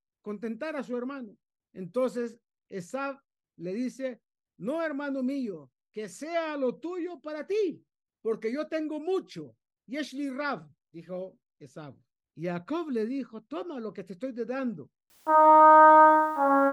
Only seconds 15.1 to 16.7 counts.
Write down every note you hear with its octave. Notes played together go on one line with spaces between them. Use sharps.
D#4
C#4